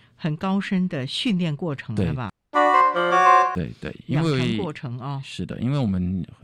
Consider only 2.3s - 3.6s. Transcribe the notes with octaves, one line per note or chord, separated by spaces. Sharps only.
D4 F#4 D5 B5
C5
F3 D5
F#4 C#5 D6
C5